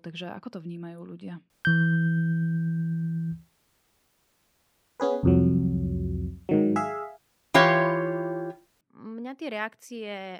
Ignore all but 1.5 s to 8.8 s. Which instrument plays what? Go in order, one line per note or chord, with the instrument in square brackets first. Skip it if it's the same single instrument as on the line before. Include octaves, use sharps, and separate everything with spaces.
[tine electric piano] E3 G6
[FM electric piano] B3 C#4 G#4 B4
C2 F2 F#3
G#2 D#3 F#3
G#4 E5 F5
[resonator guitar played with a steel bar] E3 F4 G4 C#5